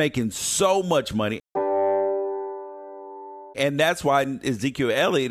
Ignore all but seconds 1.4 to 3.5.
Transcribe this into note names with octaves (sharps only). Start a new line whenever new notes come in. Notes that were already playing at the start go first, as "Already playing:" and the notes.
D4 G4 B4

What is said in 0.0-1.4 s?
making so much money,